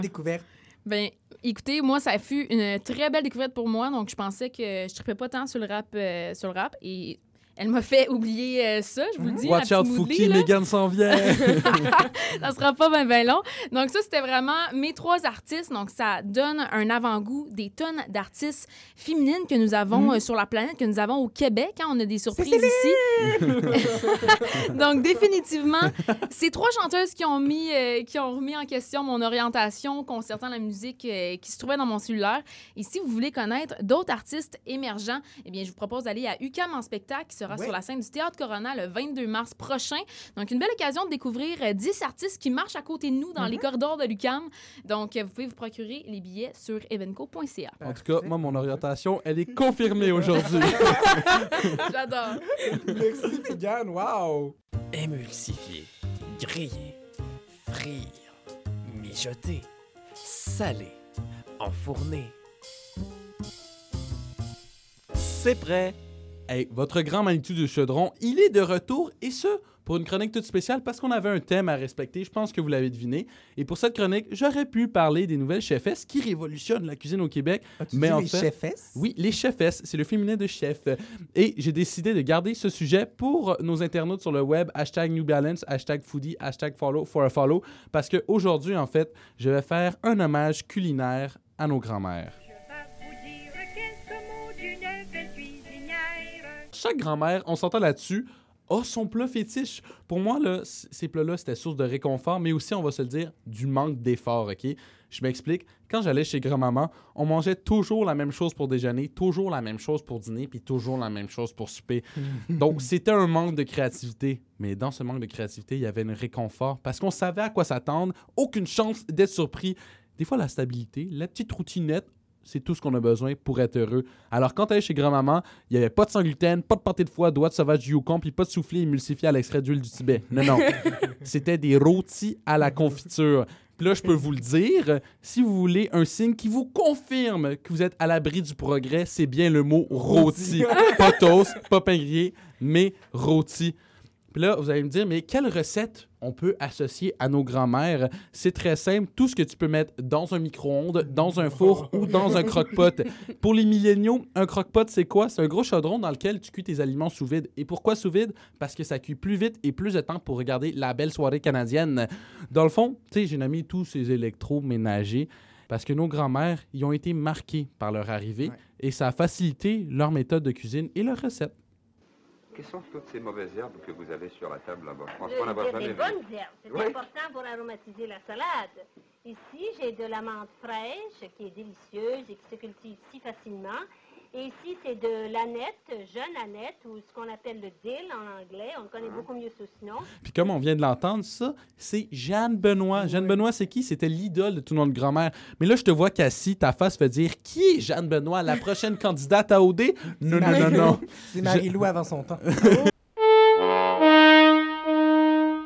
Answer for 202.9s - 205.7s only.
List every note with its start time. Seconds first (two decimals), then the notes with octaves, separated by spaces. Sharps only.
203.18 A4
203.58 F#2
203.99 D#4
204.86 D#4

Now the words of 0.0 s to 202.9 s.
découvertes. Ben, écoutez, moi, ça fut une très belle découverte pour moi. Donc, je pensais que je ne pas tant sur le rap, euh, sur le rap. Elle m'a fait oublier euh, ça, je vous le dis. Watch out, Fouki. Megan s'en vient. ça sera pas bien ben long. Donc ça, c'était vraiment mes trois artistes. Donc ça donne un avant-goût des tonnes d'artistes féminines que nous avons euh, sur la planète, que nous avons au Québec. hein. On a des surprises ici. Donc définitivement, ces trois chanteuses qui ont mis, euh, qui ont remis en question mon orientation concernant la musique euh, qui se trouvait dans mon cellulaire. Et si vous voulez connaître d'autres artistes émergents, eh bien je vous propose d'aller à UCAM en spectacle qui sera Sur la scène du Théâtre Corona le 22 mars prochain. Donc, une belle occasion de découvrir euh, 10 artistes qui marchent à côté de nous dans les corridors de l'UCAM. Donc, euh, vous pouvez vous procurer les billets sur evenco.ca. en tout cas, moi, mon orientation, elle est confirmée aujourd'hui. J'adore. Merci, Megan. Wow! Émulsifier, griller, frire, mijoter, saler, enfourner. C'est prêt. Hey, votre grand Manitou de Chaudron, il est de retour et ce, pour une chronique toute spéciale parce qu'on avait un thème à respecter, je pense que vous l'avez deviné. Et pour cette chronique, j'aurais pu parler des nouvelles chefesses qui révolutionnent la cuisine au Québec. As-tu Mais dit en les fait- chefesses? Oui, les chefesses, c'est le féminin de chef. Et j'ai décidé de garder ce sujet pour nos internautes sur le web, hashtag New Balance, hashtag Foodie, hashtag Follow for a Follow, parce qu'aujourd'hui, en fait, je vais faire un hommage culinaire à nos grands-mères. Chaque grand-mère, on s'entend là-dessus, a son plat fétiche. Pour moi, là, ces plats-là, c'était source de réconfort, mais aussi, on va se le dire, du manque d'effort, OK? Je m'explique. Quand j'allais chez grand-maman, on mangeait toujours la même chose pour déjeuner, toujours la même chose pour dîner, puis toujours la même chose pour souper. Donc, c'était un manque de créativité. Mais dans ce manque de créativité, il y avait un réconfort parce qu'on savait à quoi s'attendre, aucune chance d'être surpris. Des fois, la stabilité, la petite routinette, c'est tout ce qu'on a besoin pour être heureux. Alors, quand t'allais chez grand-maman, il n'y avait pas de sans gluten, pas de pâté de foie, doigts de sauvage du Yukon, puis pas de soufflé émulsifié à l'extrait d'huile du Tibet. Non, non. C'était des rôtis à la confiture. Puis là, je peux vous le dire, si vous voulez un signe qui vous confirme que vous êtes à l'abri du progrès, c'est bien le mot rôti. pas toast, pas pain grillé, mais rôti. Puis là, vous allez me dire, mais quelle recette on peut associer à nos grands-mères? C'est très simple. Tout ce que tu peux mettre dans un micro-ondes, dans un four ou dans un croque-pot. Pour les milléniaux, un croque-pot, c'est quoi? C'est un gros chaudron dans lequel tu cuis tes aliments sous vide. Et pourquoi sous vide? Parce que ça cuit plus vite et plus de temps pour regarder la belle soirée canadienne. Dans le fond, tu sais, j'ai nommé tous ces électroménagers parce que nos grands-mères, ils ont été marqués par leur arrivée Ouais. et ça a facilité leur méthode de cuisine et leurs recettes. Quelles sont toutes ces mauvaises herbes que vous avez sur la table là-bas? Je pense pas veux avoir dire jamais des vu. bonnes herbes. C'est Oui. important pour aromatiser la salade. Ici, j'ai de la menthe fraîche qui est délicieuse et qui se cultive si facilement. Et ici, c'est de l'aneth, jeune aneth, ou ce qu'on appelle le dill en anglais. On le connaît beaucoup mieux sous ce nom. Puis comme on vient de l'entendre, ça, c'est Jeanne Benoît. Jeanne Benoît, c'est qui? C'était l'idole de tout notre grand-mère. Mais là, je te vois, Cassie, ta face fait dire qui est Jeanne Benoît, la prochaine candidate à OD? Non, non, non, non. C'est Marie-Lou avant son temps.